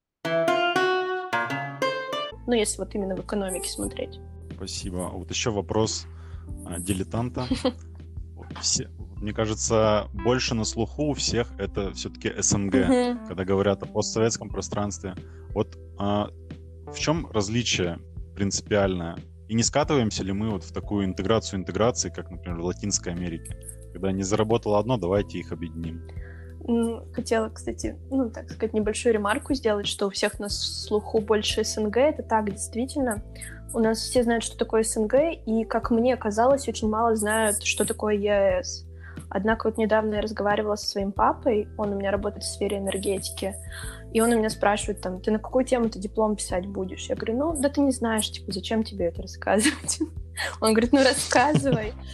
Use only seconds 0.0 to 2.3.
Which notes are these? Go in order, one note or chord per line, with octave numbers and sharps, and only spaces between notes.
E3
F4
F#4
A#2
C#3
C5
D5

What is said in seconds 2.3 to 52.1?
Ну, если вот именно в экономике смотреть. Спасибо. Вот еще вопрос а, дилетанта. Все, мне кажется, больше на слуху у всех это все-таки СНГ, когда говорят о постсоветском пространстве. Вот а, в чем различие принципиальное? И не скатываемся ли мы вот в такую интеграцию интеграции, как, например, в Латинской Америке? Когда не заработало одно, давайте их объединим. Хотела, кстати, ну, так сказать, небольшую ремарку сделать, что у всех на слуху больше СНГ. Это так, действительно. У нас все знают, что такое СНГ, и, как мне казалось, очень мало знают, что такое ЕАЭС. Однако вот недавно я разговаривала со своим папой, он у меня работает в сфере энергетики, и он у меня спрашивает, там, ты на какую тему ты диплом писать будешь? Я говорю, ну, да ты не знаешь, типа, зачем тебе это рассказывать? Он говорит, ну, рассказывай.